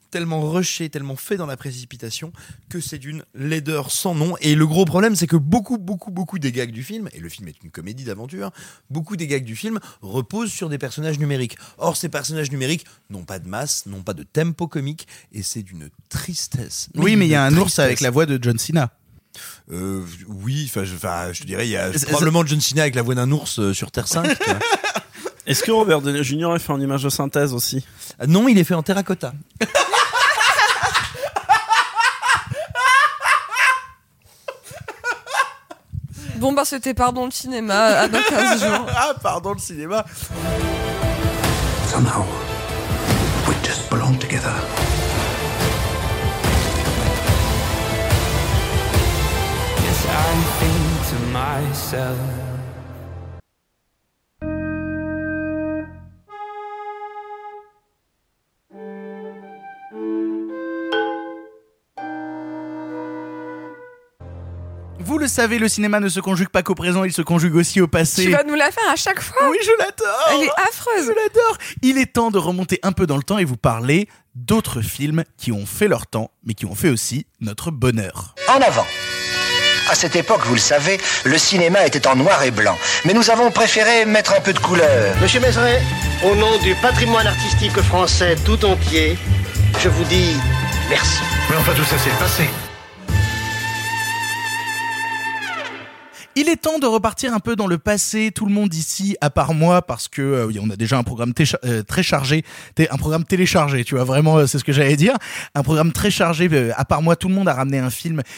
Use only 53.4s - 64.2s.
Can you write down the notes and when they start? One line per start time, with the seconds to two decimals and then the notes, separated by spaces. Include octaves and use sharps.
54.42 F1 D#4
56.29 G#4
58.72 G3 A4
59.44 G5
59.92 A3 E4
60.47 E4 C5
60.92 A4 G#5
61.97 B2 D4 D#4 G5
62.88 B4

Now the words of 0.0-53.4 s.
tellement rushés, tellement faits dans la précipitation que c'est d'une laideur sans nom. Et le gros problème, c'est que beaucoup, beaucoup, beaucoup des gags du film, et le film est une comédie d'aventure, beaucoup des gags du film reposent sur des personnages numériques. Or, ces personnages numériques n'ont pas de masse, n'ont pas de tempo comique, et c'est d'une tristesse. Oui, mais il y a un ours avec la voix de John Cena. Euh, oui, enfin, je, je te dirais, il y a probablement John Cena avec la voix d'un ours euh, sur Terre 5. Est-ce que Robert Downey Jr. est fait en image de synthèse aussi Ah, non, il est fait en terracotta. Bon, bah, c'était pardon le cinéma à dans 15 jours. ah, pardon, le cinéma. Somehow, we just belong together. Yes, I think to myself.